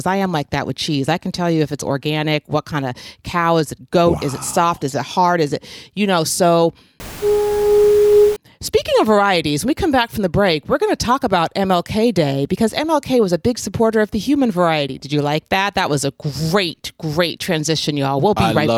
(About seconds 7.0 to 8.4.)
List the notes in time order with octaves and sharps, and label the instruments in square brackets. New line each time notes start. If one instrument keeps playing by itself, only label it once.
[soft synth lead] G#4